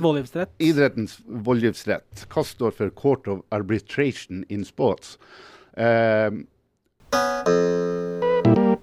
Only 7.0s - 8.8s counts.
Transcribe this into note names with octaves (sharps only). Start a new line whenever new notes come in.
B3 C#4
F2
B4
A#2 G3 E4
G3 A#3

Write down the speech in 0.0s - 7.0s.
Id- voldgiftsrett. Idrettens voldgiftsrett. KAS står for Court of Arbitration in Sports. Eh,